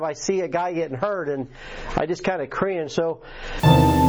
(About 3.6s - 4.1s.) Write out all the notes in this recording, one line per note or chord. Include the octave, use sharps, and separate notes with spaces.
E2 C3 D#3 A5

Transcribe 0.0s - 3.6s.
I see a guy getting hurt, and I just kind of cringe. So,